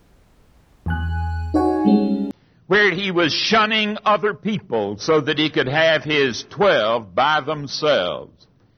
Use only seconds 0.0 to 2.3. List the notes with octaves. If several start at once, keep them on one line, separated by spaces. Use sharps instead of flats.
E2 G#5 F#6
D#4 F#4 C#5 F#5 G#5
G3 G#3 C#4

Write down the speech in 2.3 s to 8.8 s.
where he was shunning other people so that he could have his twelve by themselves.